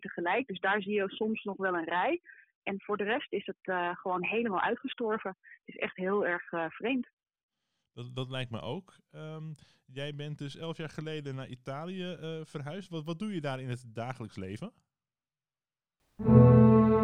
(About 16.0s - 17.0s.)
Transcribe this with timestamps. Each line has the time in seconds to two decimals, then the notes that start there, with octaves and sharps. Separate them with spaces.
16.24 E2 B2 A3